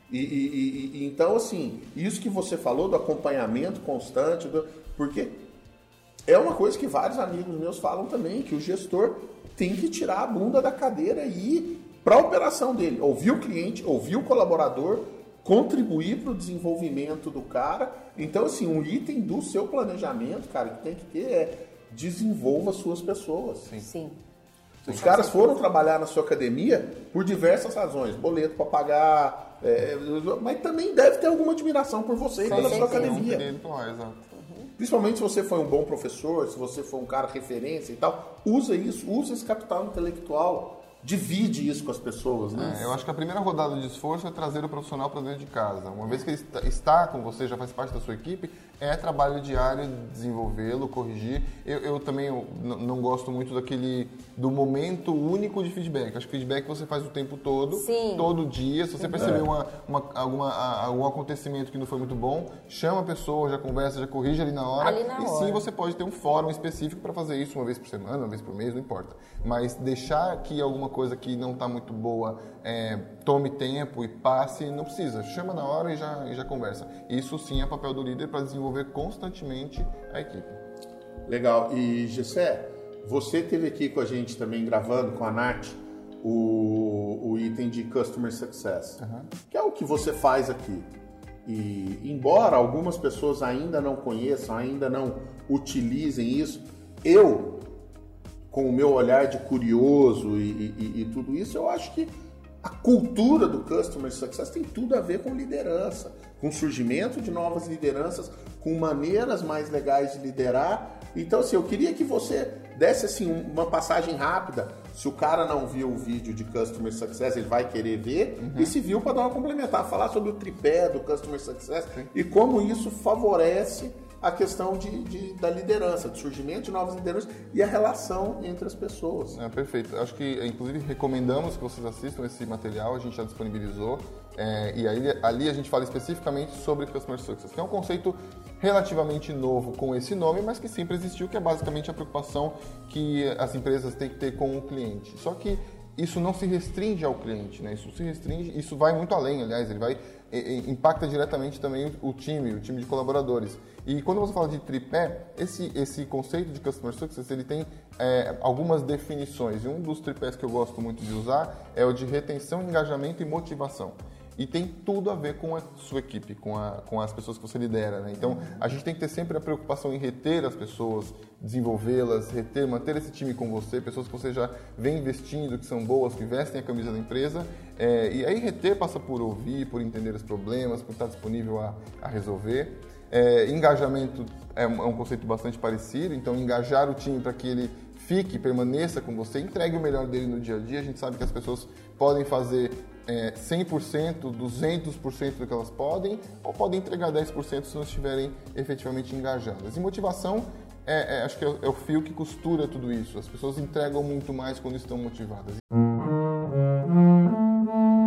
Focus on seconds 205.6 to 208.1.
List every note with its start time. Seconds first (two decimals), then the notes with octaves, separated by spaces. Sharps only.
205.72 A#2
206.03 D#3
206.50 C#3
206.87 F3
207.30 A3
207.65 A3